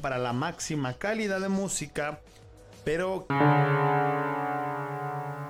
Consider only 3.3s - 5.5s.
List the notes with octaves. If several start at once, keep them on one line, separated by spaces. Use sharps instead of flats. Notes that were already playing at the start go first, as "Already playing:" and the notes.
Already playing: C#3
D3